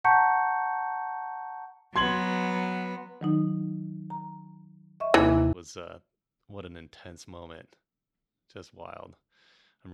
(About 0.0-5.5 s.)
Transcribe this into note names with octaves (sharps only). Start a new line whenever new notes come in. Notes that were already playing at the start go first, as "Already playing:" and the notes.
F#5 A5 A#5 C#6 G6 C#7
F#3 B3 C6 G#6 F#7
D#3 F#3 D#4
A#5
D#5 E5 C#6
D#2 C3 E3 A#3